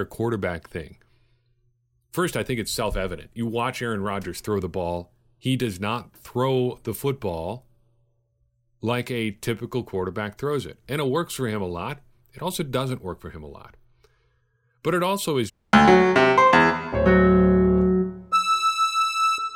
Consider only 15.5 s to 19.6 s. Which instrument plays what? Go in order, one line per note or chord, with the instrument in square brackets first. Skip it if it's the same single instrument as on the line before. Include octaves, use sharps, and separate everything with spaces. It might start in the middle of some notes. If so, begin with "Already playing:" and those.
[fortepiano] D2
F#3
C3
C5
E2
[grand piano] D1 C5 C#5
[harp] F#3 F#4
[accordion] E6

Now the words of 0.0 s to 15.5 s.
quarterback thing. First, I think it's self evident. You watch Aaron Rodgers throw the ball, he does not throw the football like a typical quarterback throws it. And it works for him a lot. It also doesn't work for him a lot. But it also is